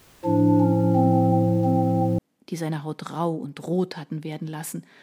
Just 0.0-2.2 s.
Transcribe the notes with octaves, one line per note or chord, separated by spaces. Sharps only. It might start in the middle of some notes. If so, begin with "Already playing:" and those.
A2 F3 D4
C#4
C4
C4